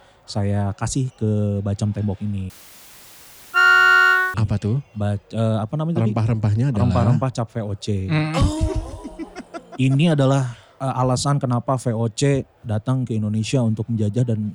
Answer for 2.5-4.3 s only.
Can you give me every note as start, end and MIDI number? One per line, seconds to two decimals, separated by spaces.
3.56 4.31 66
3.56 4.14 89